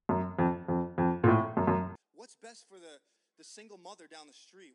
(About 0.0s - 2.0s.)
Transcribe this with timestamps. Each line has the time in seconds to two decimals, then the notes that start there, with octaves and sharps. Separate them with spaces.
0.09 F#2
0.39 F2
0.68 F2
0.98 F2
1.24 A#2
1.28 A2
1.57 F#2
1.67 F#2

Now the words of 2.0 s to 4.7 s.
what's best for the, the single mother down the street?